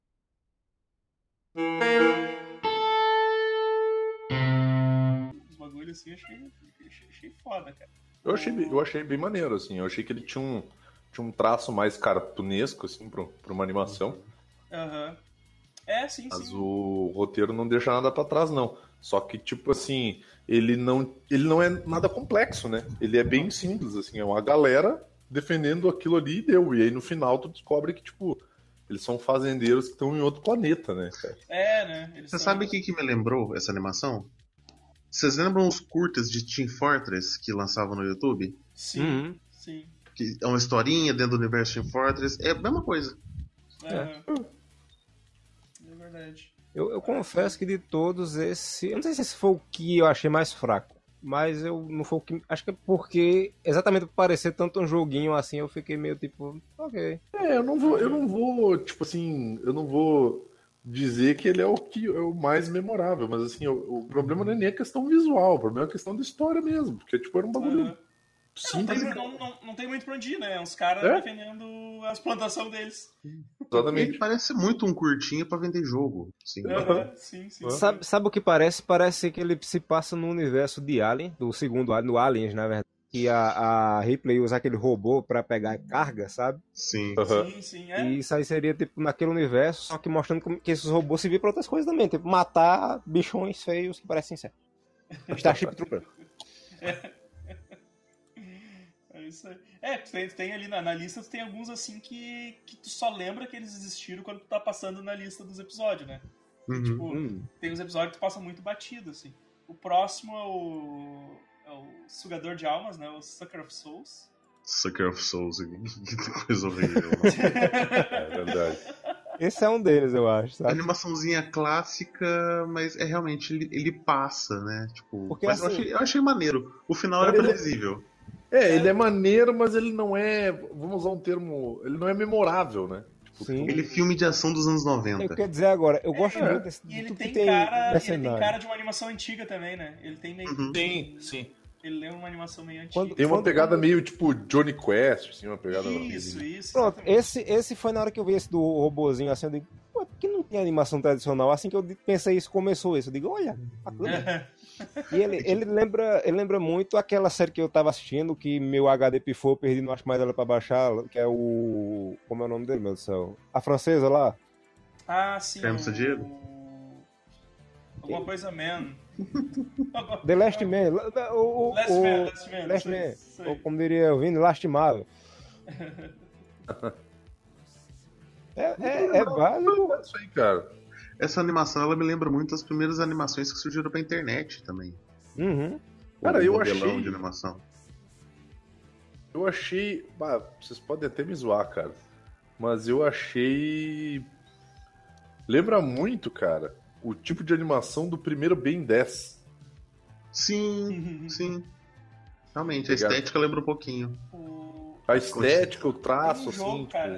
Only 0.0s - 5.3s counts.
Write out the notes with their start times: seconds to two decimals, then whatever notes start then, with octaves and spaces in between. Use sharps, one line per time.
1.57 E3
1.81 A#3
1.99 E3
2.65 A4
4.31 C3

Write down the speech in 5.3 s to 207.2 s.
os bagulhos, assim, achei, achei, achei foda, cara. Eu achei, bem- eu achei bem maneiro, assim. Eu achei que ele tinha um, tinha um traço mais cartunesco, assim, pra, pra uma animação. Aham. É, sim, Mas sim. o roteiro não deixa nada pra trás, não. Só que, tipo assim, ele não, ele não é nada complexo, né? Ele é bem simples, assim. É uma galera defendendo aquilo ali e deu. E aí no final tu descobre que, tipo, eles são fazendeiros que estão em outro planeta, né, cara? É, né? Eles Você são- sabe o que, que me lembrou essa animação? Vocês lembram os curtas de Team Fortress que lançavam no YouTube? Sim, Uhum. sim. Que é uma historinha dentro do universo Team Fortress. É a mesma coisa. Aham. É verdade. Eu, eu confesso que de todos esse. Eu não sei se esse foi o que eu achei mais fraco. Mas eu não foi o que. Acho que é porque, exatamente por parecer tanto um joguinho assim, eu fiquei meio tipo, ok. É, eu não vou, eu não vou, tipo assim, eu não vou dizer que ele é o que é o mais memorável, mas assim, o, o problema não é nem a questão visual, o problema é a questão da história mesmo, porque tipo era um bagulho Aham. Não tem, simples. não, não, não tem muito pra onde ir, né? Uns caras É? defendendo as plantações deles. Ele Exatamente. parece muito um curtinho pra vender jogo. Sim. Sim, sim. Sabe, sabe o que parece? Parece que ele se passa no universo de Alien, do segundo Alien, no Aliens, na verdade. Que a, a Ripley usa aquele robô pra pegar carga, sabe? Sim. Aham. Sim, sim, é. E isso aí seria tipo naquele universo, só que mostrando que esses robôs servem pra outras coisas também, tipo matar bichões feios que parecem ser. Starship Trooper. É isso aí. É, tu tem, tem ali na, na lista, tu tem alguns assim que, que tu só lembra que eles existiram quando tu tá passando na lista dos episódios, né? Uhum. Tipo, Hum. tem uns episódios que tu passa muito batido, assim. O próximo é o. É o Sugador de Almas, né? O Sucker of Souls. Sucker of Souls. Que coisa horrível. É verdade. Esse é um deles, eu acho, sabe? Animaçãozinha clássica, mas é realmente ele, ele passa, né? Tipo, Porque, mas eu, assim- achei, eu achei maneiro. O final era Ele- previsível. É, ele é maneiro, mas ele não é, vamos usar um termo, ele não é memorável, né? Sim. Ele é filme de ação dos anos Eu 90. quero dizer agora, eu gosto É, muito desse, E de ele tem, que tem cara. Ele tem cara de uma animação antiga também, né? Ele tem meio. Uhum. Sim, sim. Ele lembra uma animação meio antiga. Quando- Tem uma Quando- pegada meio tipo Johnny Quest, assim, uma pegada Isso, isso. Pronto, exatamente. esse, esse foi na hora que eu vi esse do robozinho assim, eu digo, pô, por que não tem animação tradicional? Assim que eu pensei isso, começou isso. Eu digo, olha, bacana. E ele, ele, lembra, ele lembra muito aquela série que eu tava assistindo, que meu HD pifou, perdi, não acho mais ela pra baixar, que é o. Como é o nome dele, meu Deus do céu? A francesa lá? Ah, sim. Carlos o- Sandiego? Alguma coisa Man. The Last Man. O, o, Last o- Man, Last Man. Last Man. como diria o Vini, lastimável. É, é, é básico. É isso aí, cara. Essa animação ela me lembra muito as primeiras animações que surgiram pra internet também. Uhum. Cara, O eu modelão achei- de animação. Eu achei. bah, vocês podem até me zoar, cara. Mas eu achei. Lembra muito, cara, o tipo de animação do primeiro Ben 10. Sim, sim. Realmente, a Obrigado. estética lembra um pouquinho. O... A estética, o traço, jogo, assim.